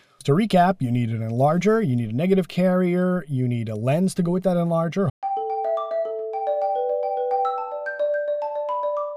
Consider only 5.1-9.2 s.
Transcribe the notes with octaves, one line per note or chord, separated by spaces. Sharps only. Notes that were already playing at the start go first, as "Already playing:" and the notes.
G5
A4
G5
E5
D6
E5
A4
A4
G5
D5
G5
B4
D5
G5
B4
G5
E6
A5
D5
G6
D5
G6
D5
A5
D5
B5
D5
D6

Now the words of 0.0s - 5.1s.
To recap, you need an enlarger, you need a negative carrier, you need a lens to go with that enlarger.